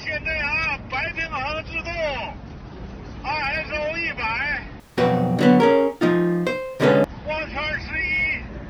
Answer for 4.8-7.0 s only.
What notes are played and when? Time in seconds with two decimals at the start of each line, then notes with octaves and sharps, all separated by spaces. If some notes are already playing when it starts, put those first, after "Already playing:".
4.97 B1 F2 C4 F#4 B4
5.39 D3 F#3 B3
5.60 C#4 G#4 A#4
6.01 F3 D#4 F4
6.47 C5
6.80 C#2 D3 G#3 C#4 A4 B4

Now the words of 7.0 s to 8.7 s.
光圈十一，